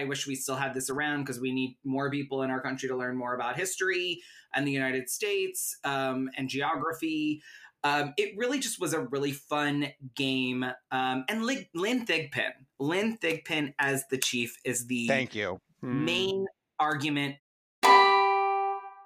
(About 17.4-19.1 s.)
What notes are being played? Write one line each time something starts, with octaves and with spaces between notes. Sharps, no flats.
G4 B5